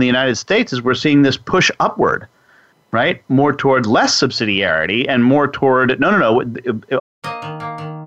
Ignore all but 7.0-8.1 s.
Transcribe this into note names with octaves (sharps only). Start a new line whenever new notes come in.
A#3 D#5
D#3
A#3
D#3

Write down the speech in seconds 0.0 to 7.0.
the United States is we're seeing this push upward right? More toward less subsidiarity and more toward no, no, no.